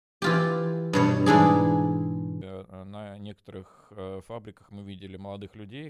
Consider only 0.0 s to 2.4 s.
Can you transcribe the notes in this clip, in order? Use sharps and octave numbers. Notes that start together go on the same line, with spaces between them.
E3 F4 G4
G2 B2 C#5
G#2 E3 D4 G#4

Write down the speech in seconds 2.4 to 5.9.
э, на некоторых фабриках мы видели молодых людей,